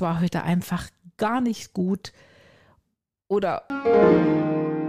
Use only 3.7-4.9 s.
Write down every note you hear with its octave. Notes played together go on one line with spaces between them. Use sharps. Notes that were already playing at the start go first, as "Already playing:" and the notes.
Already playing: C#4
A#3
G#3
F3
D#3